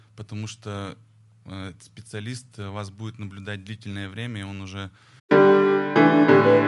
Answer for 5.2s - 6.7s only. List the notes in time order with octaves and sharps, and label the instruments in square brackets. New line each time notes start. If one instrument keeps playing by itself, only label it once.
[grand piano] D3 G3 [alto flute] G4
[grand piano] E3 A3 [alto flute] D4
[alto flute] D4
[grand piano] A2 D3 [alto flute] G4
[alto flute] B4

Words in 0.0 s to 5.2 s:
потому что э, специалист вас будет наблюдать длительное время, и он уже,